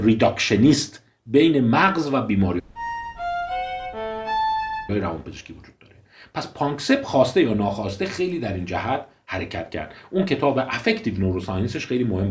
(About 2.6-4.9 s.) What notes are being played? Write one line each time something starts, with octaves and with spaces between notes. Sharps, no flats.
A#5
F5
C5 F#5
A3
A5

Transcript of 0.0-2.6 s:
reductionist بین مغز و بیماری